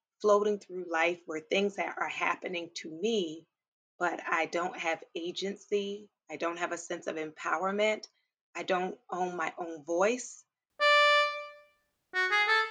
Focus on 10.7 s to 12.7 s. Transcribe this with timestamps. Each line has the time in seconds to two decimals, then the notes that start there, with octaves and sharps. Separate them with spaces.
10.81 D5
12.14 F#4
12.31 G#4
12.48 A4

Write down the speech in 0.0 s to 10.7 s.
floating through life where things are happening to me, but I don't have agency. I don't have a sense of empowerment. I don't own my own voice,